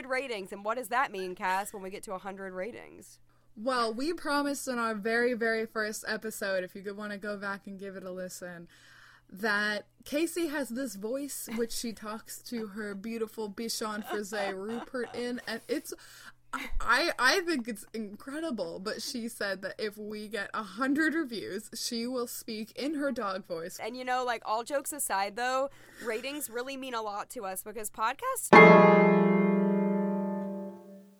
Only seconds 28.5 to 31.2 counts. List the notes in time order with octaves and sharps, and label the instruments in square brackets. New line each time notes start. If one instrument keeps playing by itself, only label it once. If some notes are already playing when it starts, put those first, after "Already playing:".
[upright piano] F3 D#5 C7 [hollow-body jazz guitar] G3 G#4 [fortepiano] A3